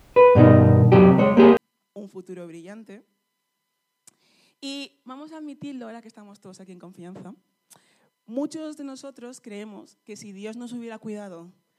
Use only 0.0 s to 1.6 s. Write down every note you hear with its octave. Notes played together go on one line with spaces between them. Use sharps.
B4
G2 B2 D#3 D#4
F#2 C3 F#3 G4
G#3 C#5
A#3 G4 G#4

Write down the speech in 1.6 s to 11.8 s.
un futuro brillante. Y vamos a admitirlo ahora que estamos todos aquí en confianza. Muchos de nosotros creemos que si Dios nos hubiera cuidado